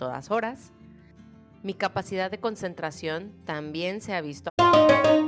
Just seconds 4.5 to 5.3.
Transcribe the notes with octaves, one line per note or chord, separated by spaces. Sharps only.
F4
D#4
C#4
D#4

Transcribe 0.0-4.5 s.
todas horas. Mi capacidad de concentración también se ha visto